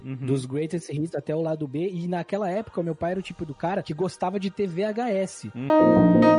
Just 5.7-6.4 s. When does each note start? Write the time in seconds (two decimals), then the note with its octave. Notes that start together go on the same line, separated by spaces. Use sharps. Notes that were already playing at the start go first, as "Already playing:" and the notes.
Already playing: D#4
5.79 A#2 F3 C4
5.96 A#1
6.14 A#2 F3 C4
6.22 D#4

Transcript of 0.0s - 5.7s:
Dos greatest hits até o lado B. E naquela época, meu pai era o tipo do cara que gostava de ter VHS.